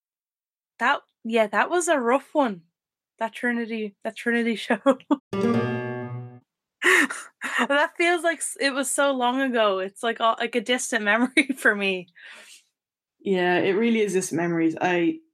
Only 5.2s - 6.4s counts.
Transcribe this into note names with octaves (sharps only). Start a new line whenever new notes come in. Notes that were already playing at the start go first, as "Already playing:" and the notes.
G3
A#3
B2